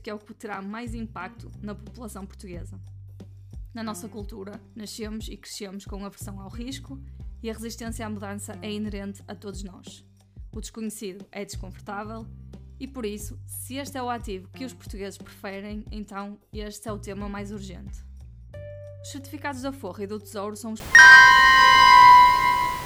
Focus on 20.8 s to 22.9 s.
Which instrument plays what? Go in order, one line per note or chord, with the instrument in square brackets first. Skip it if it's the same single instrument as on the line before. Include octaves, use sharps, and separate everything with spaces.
[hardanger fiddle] B5 C6 [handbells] G6 A#6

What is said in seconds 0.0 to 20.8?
que é o que terá mais impacto na população portuguesa. Na nossa cultura, nascemos e crescemos com aversão ao risco e a resistência à mudança é inerente a todos nós. O desconhecido é desconfortável e por isso, se este é o ativo que os portugueses preferem, então este é o tema mais urgente. Os certificados da Forra e do Tesouro são os